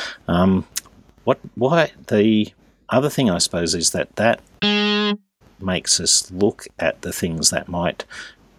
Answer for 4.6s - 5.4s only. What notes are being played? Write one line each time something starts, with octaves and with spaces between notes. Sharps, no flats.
G#3